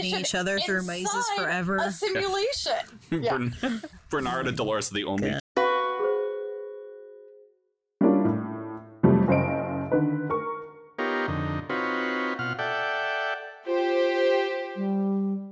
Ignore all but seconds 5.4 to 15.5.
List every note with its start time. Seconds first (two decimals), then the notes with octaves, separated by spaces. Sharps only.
5.56 F#4 B4 F5
5.99 G#4 C5
8.01 G3 A#3 C#4 D4 E4 F4
8.25 A2
9.03 F2 C3 E3 F#3 G3 A3
9.28 F#1 C#3 C5 D#5 D7
9.92 D3 D#3 B4
10.30 A#4 C#6
10.99 B3 D#4 F4 G4 A#4 C#5
11.28 F2 D3 D#4
11.70 C4 D#4 F4 F#4 B4 C#5
12.39 B2 F4 F#5 F6
12.59 A4 D5 E5 F#5 G5
13.67 F4 G4 C5
14.76 G3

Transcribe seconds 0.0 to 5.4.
meeting each other through mazes forever. A simulation. yeah. Bern- Bernard and oh Dolores are the only Good.